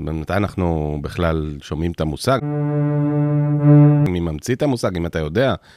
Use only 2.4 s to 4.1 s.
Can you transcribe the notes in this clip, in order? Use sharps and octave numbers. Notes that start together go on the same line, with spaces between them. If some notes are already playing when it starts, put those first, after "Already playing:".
Already playing: D3
D3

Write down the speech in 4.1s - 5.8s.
מי ממציא את המושג, אם אתה יודע?